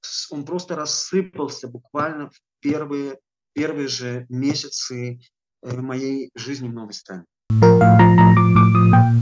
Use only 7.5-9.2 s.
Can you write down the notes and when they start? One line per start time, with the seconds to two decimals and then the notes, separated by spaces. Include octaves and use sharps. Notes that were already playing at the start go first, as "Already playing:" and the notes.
Already playing: A2
7.62 F3 A#4
7.81 A2 F5
7.99 F3 A#5
8.18 A2 A#5
8.37 F3 D6
8.55 A2 D6
8.75 F3 D#6
8.93 A#2 G5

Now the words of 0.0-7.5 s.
он просто рассыпался буквально в первые, первые же месяцы э, моей жизни в новой стране.